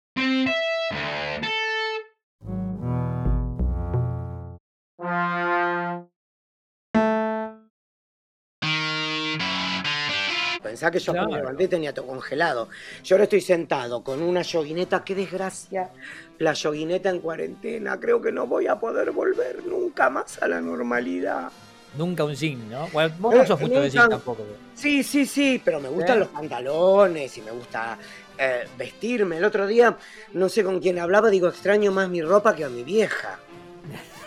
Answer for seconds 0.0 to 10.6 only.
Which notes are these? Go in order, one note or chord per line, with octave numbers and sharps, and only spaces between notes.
C4
E5
D2
A4
G#1 F#3
E2 B2
G#1
B1 F2
B2
F3
A3
D#3
F#2 E4
D3
D4 G4
E4 F4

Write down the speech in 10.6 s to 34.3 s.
Pensá que yo cuando me Claro. levanté tenía todo congelado. Yo ahora estoy sentado con una yoguineta. Qué desgracia. La yoguineta en cuarentena. Creo que no voy a poder volver nunca más a la normalidad. Nunca un jean, ¿no? Bueno, vos no Eh, sos mucho de jean tampoco. Sí, sí, sí, pero me gustan ¿Eh? los pantalones y me gusta eh, vestirme. El otro día, no sé con quién hablaba, digo, extraño más mi ropa que a mi vieja.